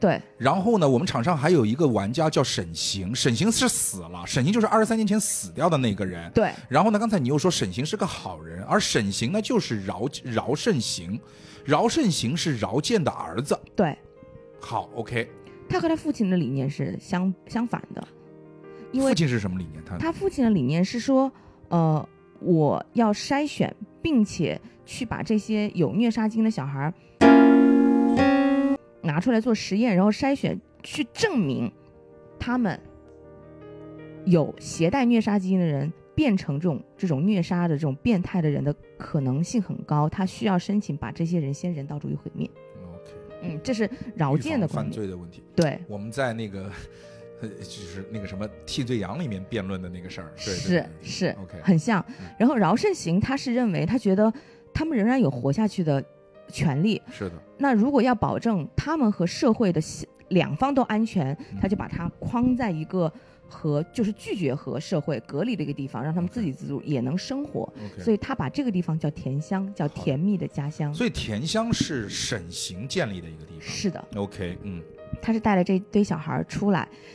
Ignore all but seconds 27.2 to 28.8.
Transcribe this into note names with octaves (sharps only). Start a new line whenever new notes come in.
A#3 C#4 E4 F4 A#4 B4
C4 C#4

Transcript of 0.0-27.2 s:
对，然后呢，我们场上还有一个玩家叫沈行，沈行是死了，沈行就是二十三年前死掉的那个人。对，然后呢，刚才你又说沈行是个好人，而沈行呢就是饶饶慎行，饶慎行是饶健的儿子。对，好，OK，他和他父亲的理念是相相反的，因为父亲是什么理念？他他父亲的理念是说，呃，我要筛选，并且去把这些有虐杀基因的小孩儿